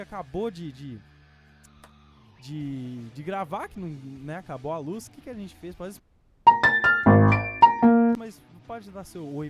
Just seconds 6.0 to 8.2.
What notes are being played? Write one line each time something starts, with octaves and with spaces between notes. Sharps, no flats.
A#5
A6
F6
G#1
D7
A#5
A#3